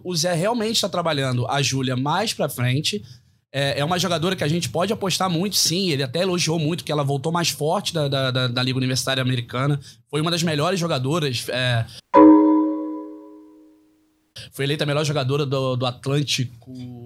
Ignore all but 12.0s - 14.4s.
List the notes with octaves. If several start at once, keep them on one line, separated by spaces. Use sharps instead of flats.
D#4 G#4 B4 C#5 A#5 B5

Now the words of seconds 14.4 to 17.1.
foi eleita a melhor jogadora do, do Atlântico,